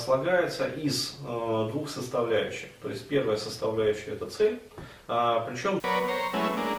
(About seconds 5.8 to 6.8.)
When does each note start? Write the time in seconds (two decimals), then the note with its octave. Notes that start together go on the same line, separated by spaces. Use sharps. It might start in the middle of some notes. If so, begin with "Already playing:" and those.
5.84 F#3 B3 A#4 B4 C#5 D5
6.08 C5 C#5 A#5
6.33 F#3 G#3 A3 B3 C#4 E4
6.57 G#3 A#3 D4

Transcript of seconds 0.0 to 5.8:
слагается из а, двух составляющих. То есть первая составляющая это цель, причем